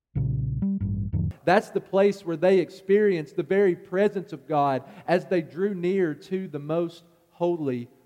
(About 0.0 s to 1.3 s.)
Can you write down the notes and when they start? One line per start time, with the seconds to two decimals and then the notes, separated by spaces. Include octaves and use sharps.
0.15 B1 A#2 C#3
0.62 G3
0.81 A1 G2
1.13 E2 G#2 D3 F3